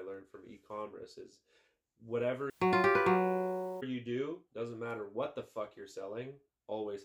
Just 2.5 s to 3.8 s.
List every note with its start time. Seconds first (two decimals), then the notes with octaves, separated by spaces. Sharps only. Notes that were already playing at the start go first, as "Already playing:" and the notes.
2.61 F#3
2.73 F4
2.84 G4
2.95 B4
3.06 F#3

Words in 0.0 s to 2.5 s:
learned from e-commerce is whatever